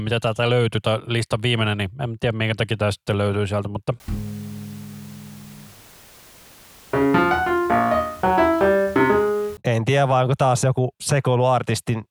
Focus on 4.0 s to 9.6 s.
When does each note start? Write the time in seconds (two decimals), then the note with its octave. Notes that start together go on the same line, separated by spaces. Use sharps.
4.08 G#2 D3
6.93 C#3
7.14 F3
7.31 F#5
7.46 F4
7.70 A#1
7.91 D#5
8.23 F#3
8.38 E4
8.61 G3
8.96 C3
9.09 G#3